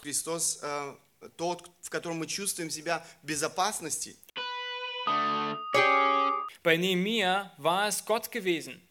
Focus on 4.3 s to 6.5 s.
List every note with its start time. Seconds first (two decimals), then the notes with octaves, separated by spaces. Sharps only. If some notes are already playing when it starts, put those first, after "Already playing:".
4.37 B4
5.07 D3 A3 D#6
5.74 C#4 G4 G#4 C#5 D6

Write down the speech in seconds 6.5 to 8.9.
Bei Nehemia war es Gott gewesen.